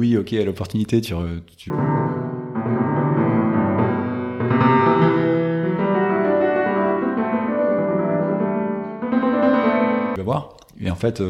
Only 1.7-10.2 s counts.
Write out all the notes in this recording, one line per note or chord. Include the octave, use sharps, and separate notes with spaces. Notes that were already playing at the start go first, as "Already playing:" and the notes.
Already playing: D3 E3 F#3
C3
B2
A2
B2
C3
D3
E3
A2
B2
A2
G2
A2
B2
B2
C3
C3
E3
E3
F#3
G3
F#4
E4
D4
F#4
F#4
G3
E4
F#4
C4
A3
B3
D4
D4
G3
E3
F#3
E4
D4
G3
G3
A3
B3
C4
C4
D4
C4
B3
A3